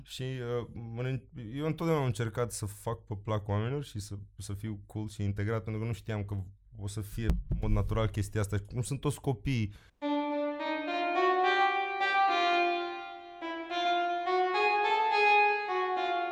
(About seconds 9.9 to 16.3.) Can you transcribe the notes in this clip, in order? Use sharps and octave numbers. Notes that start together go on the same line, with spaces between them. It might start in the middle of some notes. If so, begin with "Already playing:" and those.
D4
D4
D#4
F4
F#4
G4
G4
F4
E4
F4
F#4
G#4
A4
G#4
F#4
F4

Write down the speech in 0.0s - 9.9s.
și uh, mă- eu întotdeauna am încercat să fac pe plac oamenilor și să, să fiu cool și integrat pentru că nu știam că o să fie în mod natural chestia asta. Cum sunt toți copiii